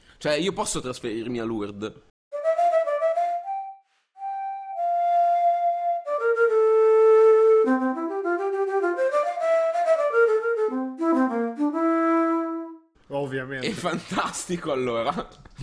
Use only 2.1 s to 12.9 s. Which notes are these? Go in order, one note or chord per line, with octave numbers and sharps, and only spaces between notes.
D5
E5
F5
E5
D5
E5
F5
G5
G5
F5
D5
A#4
A#4
A4
C4
C4
E4
G4
F4
G4
G4
G4
F4
C5
D5
F5
E5
F5
E5
D5
A#4
A4
A#4
A4
C4
E4
C4
A#3
D4
E4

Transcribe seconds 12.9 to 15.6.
Ovviamente. È fantastico allora.